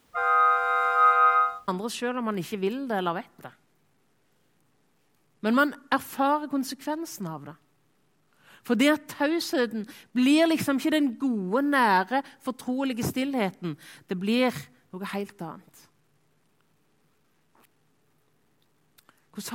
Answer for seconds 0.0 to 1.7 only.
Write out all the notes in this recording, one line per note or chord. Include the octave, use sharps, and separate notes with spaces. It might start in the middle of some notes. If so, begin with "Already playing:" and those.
B4 F5 G5 C6 D#6